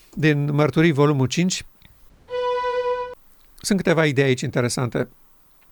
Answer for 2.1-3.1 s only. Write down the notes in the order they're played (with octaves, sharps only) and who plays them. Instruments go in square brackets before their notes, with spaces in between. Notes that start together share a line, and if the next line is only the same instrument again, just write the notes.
[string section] B4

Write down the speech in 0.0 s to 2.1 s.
din Mărturii, volumul 5.